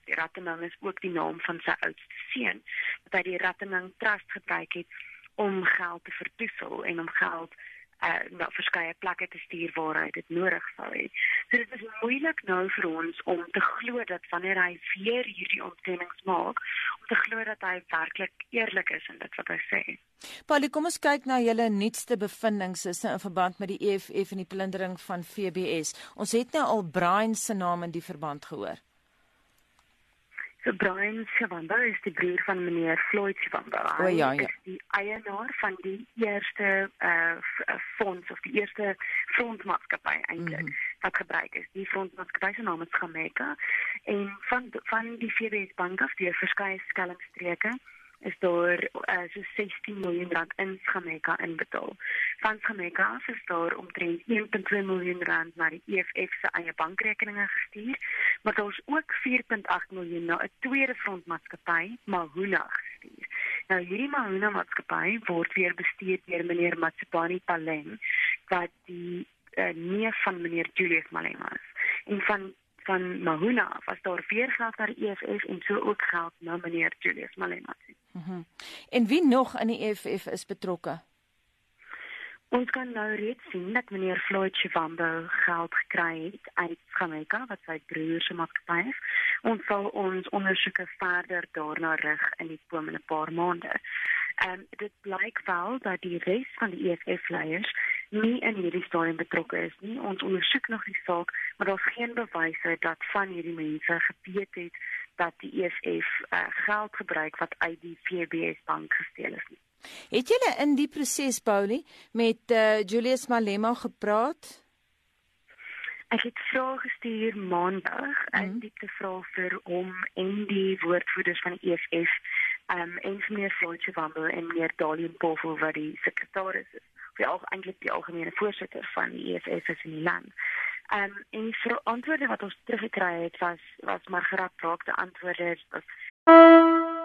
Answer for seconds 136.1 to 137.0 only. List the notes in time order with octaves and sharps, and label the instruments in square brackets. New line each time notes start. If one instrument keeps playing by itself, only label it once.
[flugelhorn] E4